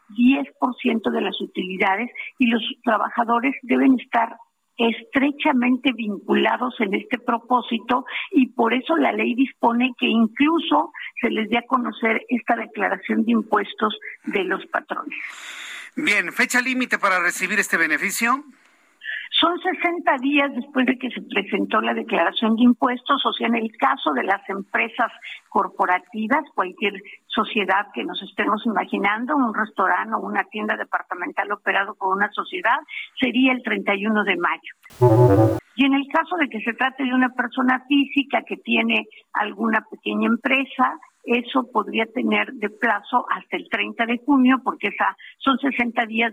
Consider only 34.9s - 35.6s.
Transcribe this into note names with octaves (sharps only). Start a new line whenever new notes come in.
B2
A2
B2
G2
A2